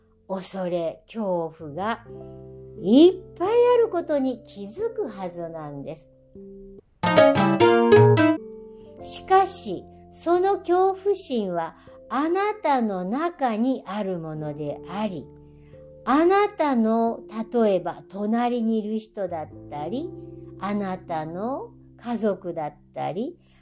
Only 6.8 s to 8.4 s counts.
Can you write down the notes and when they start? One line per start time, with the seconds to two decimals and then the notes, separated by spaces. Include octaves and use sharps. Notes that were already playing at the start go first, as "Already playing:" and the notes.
7.03 F3 D#4
7.16 C#4 C#5 D#5
7.35 C#3 G3 E4
7.60 A#3 F4
7.92 A#2 G#4
8.17 D#4 E4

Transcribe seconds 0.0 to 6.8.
恐れ、恐怖がいっぱいあることに気づくはずなんです。